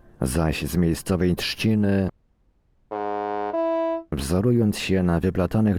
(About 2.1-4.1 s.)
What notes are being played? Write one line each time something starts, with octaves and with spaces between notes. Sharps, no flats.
G#2
E4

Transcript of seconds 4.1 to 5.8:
wzorując się na wyplatanych